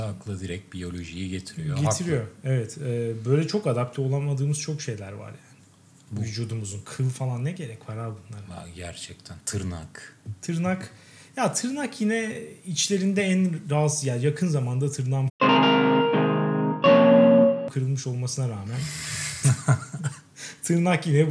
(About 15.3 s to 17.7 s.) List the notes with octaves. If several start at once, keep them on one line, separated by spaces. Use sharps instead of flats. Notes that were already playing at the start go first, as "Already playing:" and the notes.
C3 D#3 G#3 C4 C5
A#4
G#4
A#4
C3 D#3 G#3 C4
C3 F3 A#3 C#4 C#5